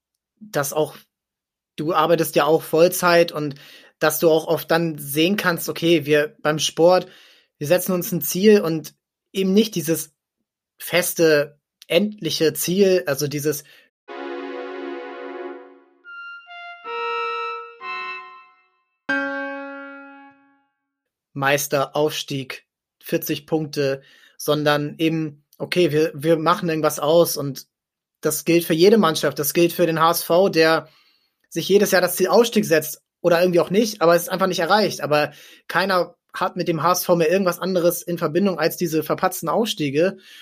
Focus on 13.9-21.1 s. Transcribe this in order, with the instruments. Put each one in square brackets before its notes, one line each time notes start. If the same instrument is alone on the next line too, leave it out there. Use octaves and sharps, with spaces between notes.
[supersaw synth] C#4 F4 F#4 G#4 B4
[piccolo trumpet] F6
F5
[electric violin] A#4 [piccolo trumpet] E6
[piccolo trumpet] F#4 [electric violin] C6 E6
[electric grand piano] C#4 G6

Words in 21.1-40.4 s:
Meisteraufstieg, 40 Punkte, sondern eben, okay, wir, wir machen irgendwas aus. Und das gilt für jede Mannschaft, das gilt für den HSV, der sich jedes Jahr das Ziel Ausstieg setzt oder irgendwie auch nicht, aber es ist einfach nicht erreicht. Aber keiner hat mit dem HSV mehr irgendwas anderes in Verbindung als diese verpatzten Ausstiege.